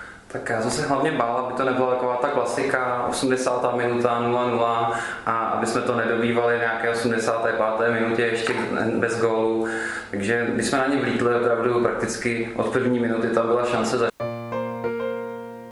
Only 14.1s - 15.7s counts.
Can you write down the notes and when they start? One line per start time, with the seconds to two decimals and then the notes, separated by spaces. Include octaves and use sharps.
14.20 A#2 D5
14.52 A#3 C5
14.84 A#3 A#4
15.00 C5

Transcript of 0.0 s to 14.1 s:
Tak já jsem se hlavně bál, aby to nebyla taková ta klasika 80. minuta 0-0 a aby jsme to nedobývali nějaké 85. minutě ještě bez gólu. Takže když jsme na ně vlítli opravdu prakticky od první minuty, tam byla šance za